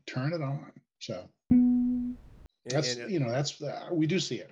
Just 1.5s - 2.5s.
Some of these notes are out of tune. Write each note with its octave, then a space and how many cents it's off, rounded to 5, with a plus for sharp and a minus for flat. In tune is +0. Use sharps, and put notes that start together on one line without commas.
B3 +0